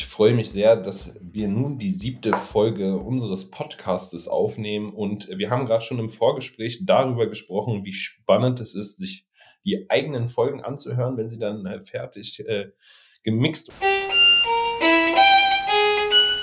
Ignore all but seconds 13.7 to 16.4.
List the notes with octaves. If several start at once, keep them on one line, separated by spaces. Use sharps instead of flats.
G4
F6
A#4
E4
G5
G#4
F#6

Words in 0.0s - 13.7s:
freue mich sehr, dass wir nun die siebte Folge unseres Podcastes aufnehmen. Und wir haben gerade schon im Vorgespräch darüber gesprochen, wie spannend es ist, sich die eigenen Folgen anzuhören, wenn sie dann äh, fertig äh, gemixt